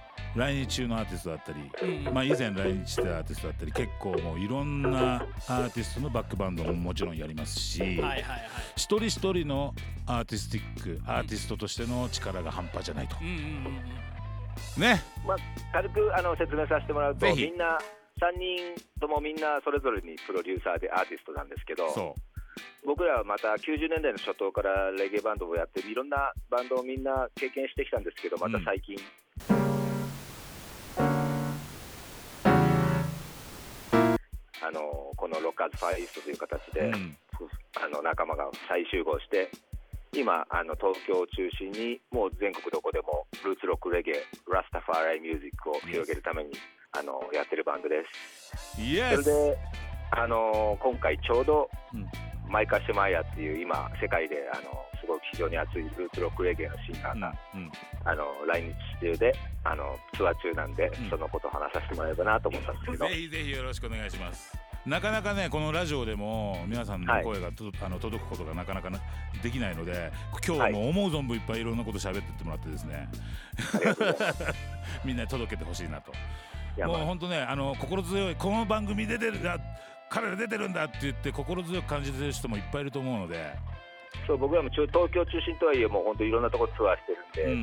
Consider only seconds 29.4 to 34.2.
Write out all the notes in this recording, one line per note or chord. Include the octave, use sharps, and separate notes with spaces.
C#3 G3 A#3
D3 A#3 C#4 F#4
E2 C#3 G3 C#4 F#4
A#2 A#3 E4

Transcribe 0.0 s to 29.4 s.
来日中のアーティストだったり、まあ、以前来日してたアーティストだったり結構もういろんなアーティストのバックバンドももちろんやりますし、はいはいはい。一人一人のアーティスティックアーティストとしての力が半端じゃないと。うんうんうんうん。ね。まあ、軽くあの説明させてもらうとみんな 3人ともみんなそれぞれにプロデューサーでアーティストなんですけどそ 僕らはまた90年代の初頭からレゲエバンドをやっていろんなバンドをみんな経験してきたんですけどまた最近、